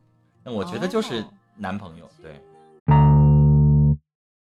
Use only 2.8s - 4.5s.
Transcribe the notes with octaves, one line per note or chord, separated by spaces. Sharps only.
D2 A#5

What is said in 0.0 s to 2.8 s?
那我觉得就是哦男朋友，对，